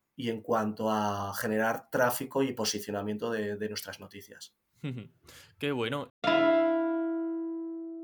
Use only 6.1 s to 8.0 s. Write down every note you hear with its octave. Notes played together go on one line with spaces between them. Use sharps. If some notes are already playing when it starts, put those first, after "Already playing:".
E4 F5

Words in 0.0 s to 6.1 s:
y en cuanto a generar tráfico y posicionamiento de, nuestras noticias. Qué bueno.